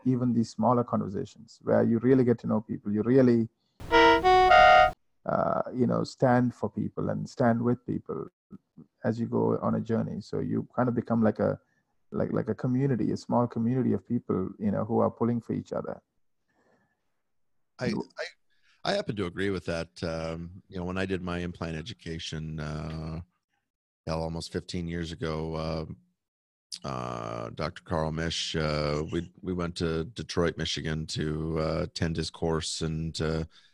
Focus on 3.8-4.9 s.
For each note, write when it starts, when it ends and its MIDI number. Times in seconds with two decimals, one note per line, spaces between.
3.93 4.14 64
3.93 4.14 70
4.24 4.49 66
4.50 4.83 75
4.50 4.83 77
4.50 4.83 78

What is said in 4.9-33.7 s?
uh, you know stand for people and stand with people as you go on a journey so you kind of become like a like like a community a small community of people you know who are pulling for each other I, I I happen to agree with that. Um, you know, when I did my implant education, uh, hell, almost 15 years ago, uh, uh, Dr. Carl Misch, uh, we we went to Detroit, Michigan, to uh, attend his course, and uh,